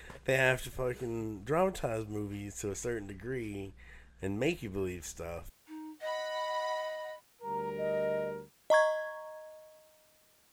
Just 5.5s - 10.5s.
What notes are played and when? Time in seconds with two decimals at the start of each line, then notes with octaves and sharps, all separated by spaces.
5.68 D#4
6.01 D#5 F#5 B5
7.42 D2 G3 A#4 A#5
7.78 D#5
8.70 D#5 A#5 C#6 G#6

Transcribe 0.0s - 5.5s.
they have to fucking dramatize movies to a certain degree and make you believe stuff.